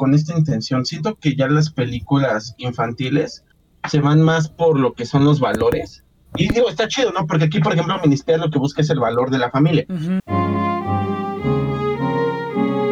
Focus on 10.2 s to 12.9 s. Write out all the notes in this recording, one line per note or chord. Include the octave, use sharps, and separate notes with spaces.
G2 F3 G#3 C#4 F4
F4
G2 F3 G#3 C4 G4
D#2 C#3 G#3 C4 G#4
G#4
C#3 F3 C4 A#4
C3 G3 A#3 C#4 G#4